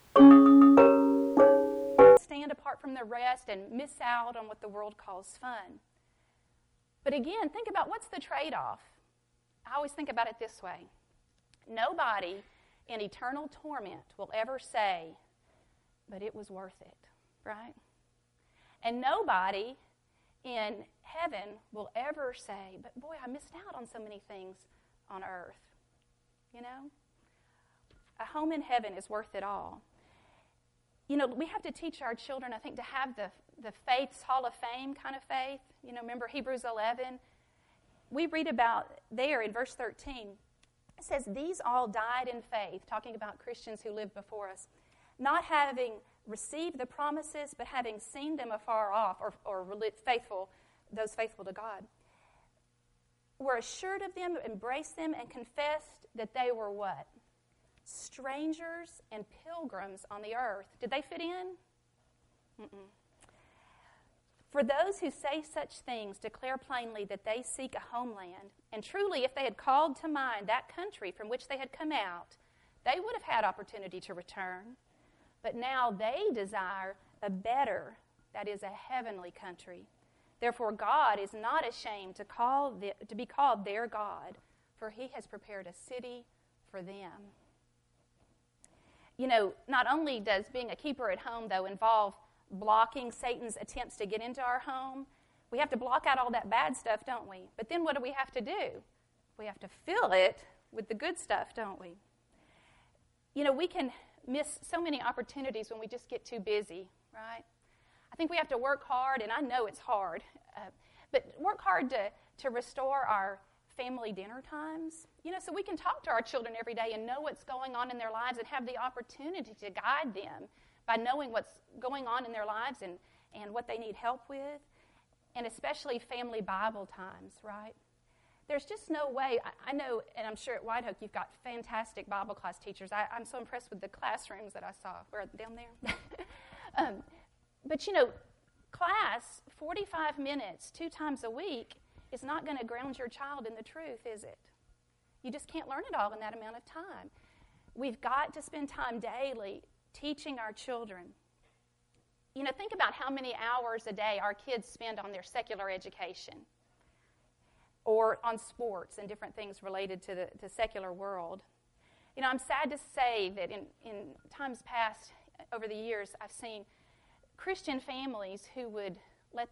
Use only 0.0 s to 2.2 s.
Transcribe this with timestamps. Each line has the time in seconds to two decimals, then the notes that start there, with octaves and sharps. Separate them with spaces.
0.16 C#4 G#4 C#5 C#6
0.31 D#6
0.46 D#6
0.61 D#6
0.77 G4 A#4 C#5 A#5
1.37 D#4 G#4 C#5
1.99 G4 B4 G#5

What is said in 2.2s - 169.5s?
stand apart from the rest and miss out on what the world calls fun. But again, think about what's the trade off. I always think about it this way nobody in eternal torment will ever say, but it was worth it, right? And nobody in heaven will ever say, but boy, I missed out on so many things on earth. You know? A home in heaven is worth it all. You know, we have to teach our children, I think, to have the, the faith's hall of fame kind of faith. You know, remember Hebrews 11? We read about there in verse 13, it says, These all died in faith, talking about Christians who lived before us, not having received the promises, but having seen them afar off, or, or faithful, those faithful to God, were assured of them, embraced them, and confessed that they were what? Strangers and pilgrims on the earth. Did they fit in? Mm-mm. For those who say such things declare plainly that they seek a homeland. And truly, if they had called to mind that country from which they had come out, they would have had opportunity to return. But now they desire a better, that is, a heavenly country. Therefore, God is not ashamed to, call the, to be called their God, for he has prepared a city for them. You know, not only does being a keeper at home, though, involve blocking Satan's attempts to get into our home, we have to block out all that bad stuff, don't we? But then what do we have to do? We have to fill it with the good stuff, don't we? You know, we can miss so many opportunities when we just get too busy, right? I think we have to work hard, and I know it's hard, uh, but work hard to, to restore our family dinner times. You know, so we can talk to our children every day and know what's going on in their lives and have the opportunity to guide them by knowing what's going on in their lives and, and what they need help with, and especially family Bible times, right? There's just no way. I, know, and I'm sure at White Oak you've got fantastic Bible class teachers. I, am so impressed with the classrooms that I saw. Down there? um, but you know, class, 45 minutes, two times a week, is not going to ground your child in the truth, is it? You just can't learn it all in that amount of time. We've got to spend time daily teaching our children. You know, think about how many hours a day our kids spend on their secular education or on sports and different things related to the, the secular world. You know, I'm sad to say that in, in times past, over the years, I've seen Christian families who would let